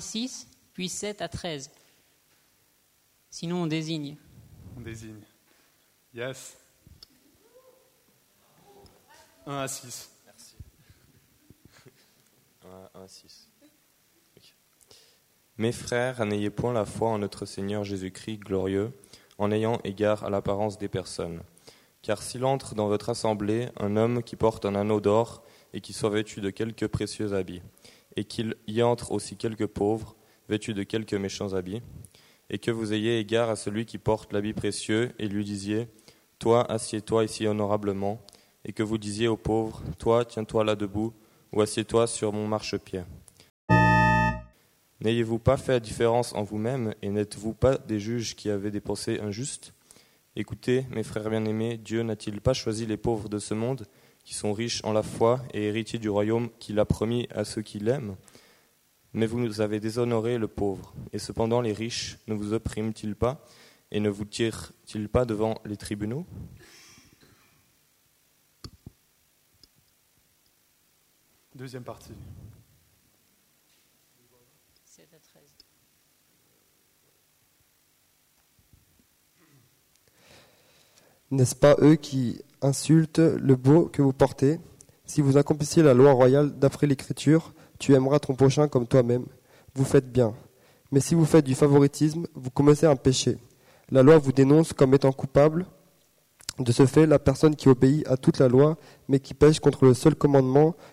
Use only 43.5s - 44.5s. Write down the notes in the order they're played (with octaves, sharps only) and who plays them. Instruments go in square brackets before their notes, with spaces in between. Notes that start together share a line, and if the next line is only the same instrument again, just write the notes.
[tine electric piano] A#1 [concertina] D#5 A5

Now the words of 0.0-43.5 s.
6, puis 7 à 13. Sinon, on désigne. On désigne. Yes. 1 à 6. Merci. 1 à 6. Mes frères, n'ayez point la foi en notre Seigneur Jésus-Christ glorieux, en ayant égard à l'apparence des personnes. Car s'il entre dans votre assemblée un homme qui porte un anneau d'or et qui soit vêtu de quelques précieux habits, et qu'il y entre aussi quelques pauvres, vêtus de quelques méchants habits, et que vous ayez égard à celui qui porte l'habit précieux, et lui disiez, Toi, assieds-toi ici honorablement, et que vous disiez aux pauvres, Toi, tiens-toi là debout, ou assieds-toi sur mon marchepied.